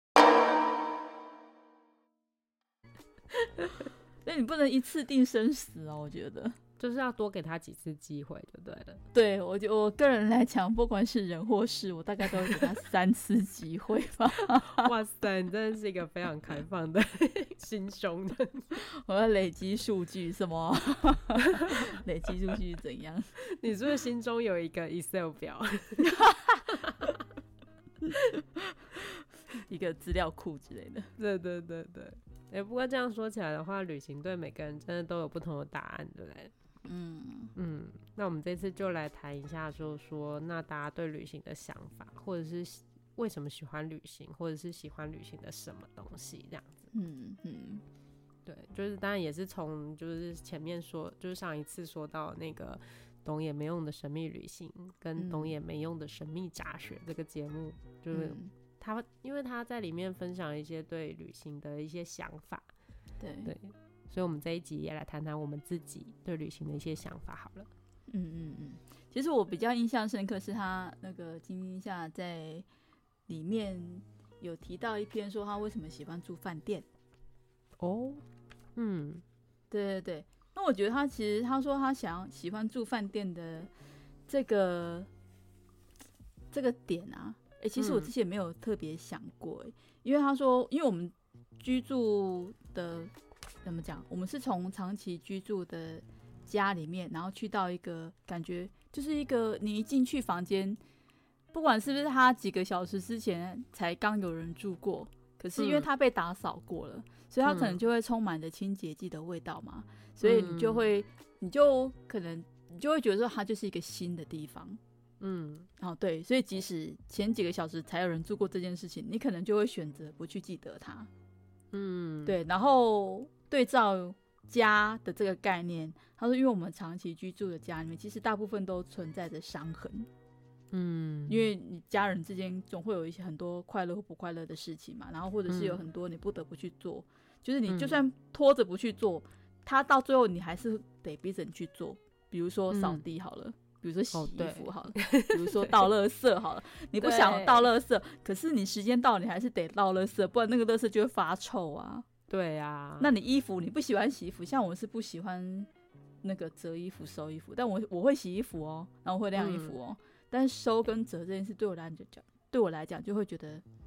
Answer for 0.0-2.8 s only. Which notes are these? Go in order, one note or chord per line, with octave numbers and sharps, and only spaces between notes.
A#3 D#4 E4